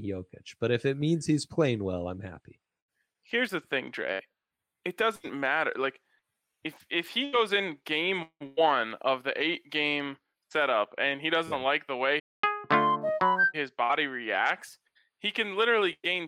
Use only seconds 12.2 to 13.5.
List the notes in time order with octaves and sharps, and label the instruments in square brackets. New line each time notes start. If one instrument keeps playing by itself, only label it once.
[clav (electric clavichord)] G#4
[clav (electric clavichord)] D3 A3 F4 [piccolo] C6
[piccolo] D#5
[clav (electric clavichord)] F#3 [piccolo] B5
[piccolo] G6